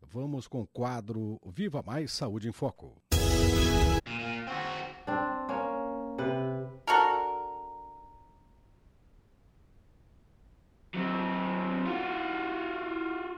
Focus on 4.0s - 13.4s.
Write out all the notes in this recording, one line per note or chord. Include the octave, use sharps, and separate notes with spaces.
A#2
A#2
C4 F#4
C4 D4
A#3 C#4
C3 B4
D4 F#4 A4 A#4
F#3 C4
F4 F#4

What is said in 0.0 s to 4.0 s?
Vamos com o quadro Viva Mais Saúde em Foco.